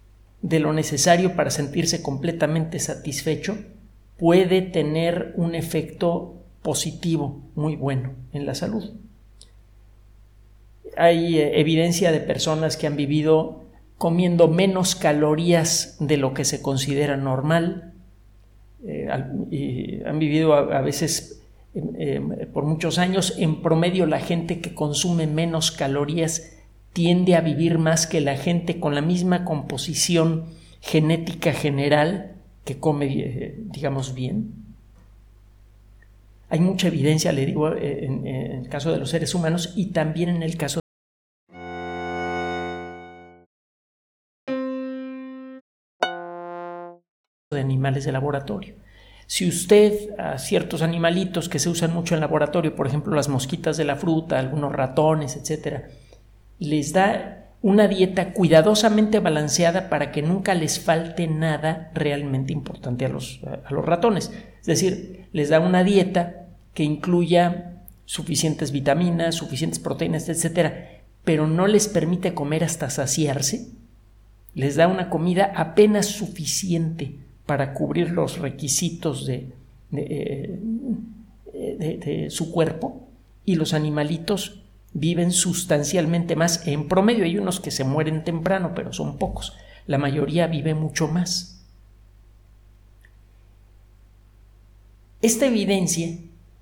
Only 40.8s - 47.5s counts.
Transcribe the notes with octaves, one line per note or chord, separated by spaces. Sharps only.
F2 F#5
C4
F3 F#5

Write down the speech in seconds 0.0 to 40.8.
de lo necesario para sentirse completamente satisfecho, puede tener un efecto positivo muy bueno en la salud. Hay eh, evidencia de personas que han vivido comiendo menos calorías de lo que se considera normal, eh, y han vivido a, veces por muchos años, en promedio la gente que consume menos calorías tiende a vivir más que la gente con la misma composición genética general que come, eh, digamos, bien. Hay mucha evidencia, le digo, eh, en, el caso de los seres humanos y también en el caso